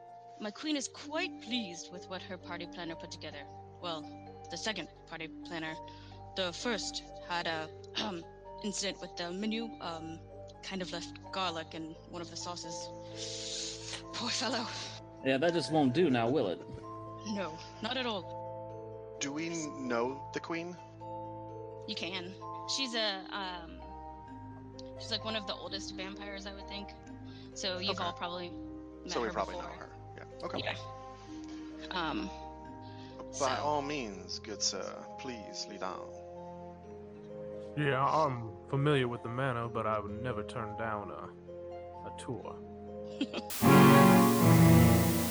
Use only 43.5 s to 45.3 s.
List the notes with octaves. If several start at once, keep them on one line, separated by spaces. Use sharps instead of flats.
A#2 C#3 F#3 C#4 F4 G4
F2 A#2 E3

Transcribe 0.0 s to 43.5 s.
My queen is quite pleased with what her party planner put together. Well, the second party planner. The first had a um, incident with the menu. Um, kind of left garlic in one of the sauces. Poor fellow. Yeah, that just won't do now, will it? No, not at all. Do we know the queen? You can. She's a um, she's like one of the oldest vampires, I would think. So you've Okay. all probably met so we her probably before. know her. Yeah. Okay. Yeah. Um, By So- all means, good sir, please lead on. Yeah, I'm familiar with the manor, but I would never turn down a a tour.